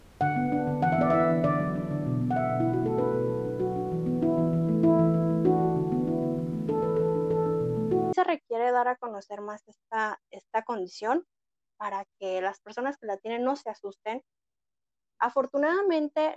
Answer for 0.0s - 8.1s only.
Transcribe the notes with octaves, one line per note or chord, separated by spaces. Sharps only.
D3 F#5
B3
D4
D3
E3 F#5
E5
B3 D5
E4 E5
E3
D3 D5
F#3
D4
D3
B2
B3
F#5
D4 E5
B2
E4
B2
F#4
A3 A4
D4 B4
B2
F#3
D4
F#3 F#4
D4
E3
B3
D4 E4
E3
E3
A3
E4
E3
E3
A3
D4 F#4
E3
D3
B3
E4
D3
E3
A3
D4 A4
E3 B4
E3 A4
D4
E3 A4
D4
B2
A3
E4 F#4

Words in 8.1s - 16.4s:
se requiere dar a conocer más esta, esta condición para que las personas que la tienen no se asusten. Afortunadamente,